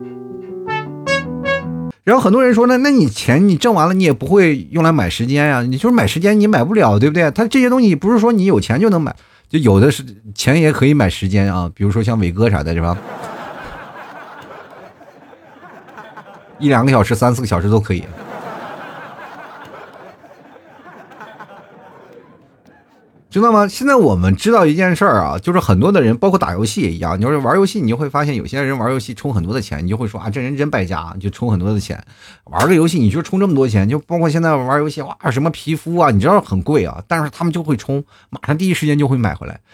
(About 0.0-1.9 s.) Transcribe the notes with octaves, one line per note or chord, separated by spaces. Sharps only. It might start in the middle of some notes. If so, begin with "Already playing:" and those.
Already playing: B2 G4
G4
F#3
F#3
D3 A4
D4
E2 C#5
B3
E2 C#5
E2